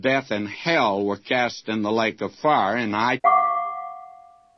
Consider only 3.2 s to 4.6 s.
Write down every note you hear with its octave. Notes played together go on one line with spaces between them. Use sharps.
F5 F#5 C#6 D6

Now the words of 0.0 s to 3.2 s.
death and hell were cast in the lake of fire, and I